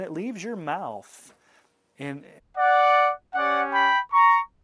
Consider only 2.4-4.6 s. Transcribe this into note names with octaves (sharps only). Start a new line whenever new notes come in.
D5 F#5
C#4 G4 D5 F#5
G5 B5
A#5 C#6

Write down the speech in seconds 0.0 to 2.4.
it leaves your mouth, and